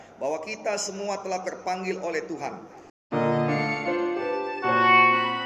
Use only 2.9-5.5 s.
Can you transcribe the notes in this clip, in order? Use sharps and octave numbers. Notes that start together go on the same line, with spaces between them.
A#2 D3 A#4 D#5
A3 D4 F5 C#7
D4 F4 C5
G4 B4 A5
A#2 F#4 C5
C4 B5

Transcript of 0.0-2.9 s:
bahwa kita semua telah terpanggil oleh Tuhan.